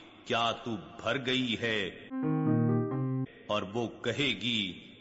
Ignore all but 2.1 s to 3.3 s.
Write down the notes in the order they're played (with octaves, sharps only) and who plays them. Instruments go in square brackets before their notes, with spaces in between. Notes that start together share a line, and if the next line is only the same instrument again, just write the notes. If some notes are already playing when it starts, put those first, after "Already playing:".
Already playing: [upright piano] C4
D#3
[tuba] A#2 [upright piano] D#4
[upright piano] G4
[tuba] C3 [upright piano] C4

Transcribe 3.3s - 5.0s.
اور وہ کہے گی